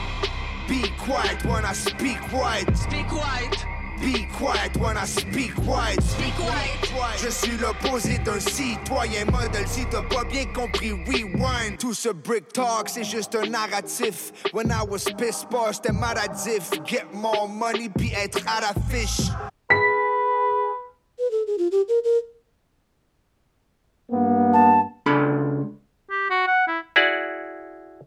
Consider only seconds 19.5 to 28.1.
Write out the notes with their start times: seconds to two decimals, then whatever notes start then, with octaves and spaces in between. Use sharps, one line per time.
19.70 G#4 B4 B6
21.19 B4
21.31 A4
21.47 G#4
21.58 F4
21.72 G4
21.88 A#4
22.04 A#4
24.11 G2 A#3 B3
24.53 A5
25.06 C#2 D4 A4 B5
26.11 G4
26.30 F#4
26.47 F#5
26.67 E4
26.96 E4 F#4 G#4 D5 F#5